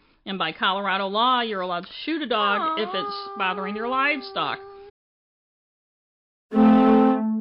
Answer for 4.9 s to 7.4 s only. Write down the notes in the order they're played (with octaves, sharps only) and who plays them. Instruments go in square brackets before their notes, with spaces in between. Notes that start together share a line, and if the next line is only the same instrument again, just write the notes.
[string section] A3 [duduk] C4